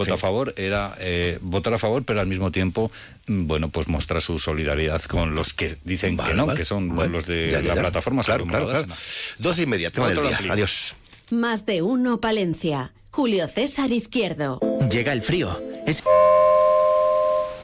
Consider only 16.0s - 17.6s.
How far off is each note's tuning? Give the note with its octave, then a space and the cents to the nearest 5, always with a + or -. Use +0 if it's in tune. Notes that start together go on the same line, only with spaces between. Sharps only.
C5 +0 D#5 -25 C6 +0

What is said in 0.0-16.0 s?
votado a favor era eh, votar a favor, pero al mismo tiempo, mm, bueno, pues mostrar su solidaridad con los que dicen que no, que son los de la plataforma. Claro, claro, claro. Doce y media, tema del día. Adiós. Más de uno, Palencia. Julio César Izquierdo. Llega el frío. Es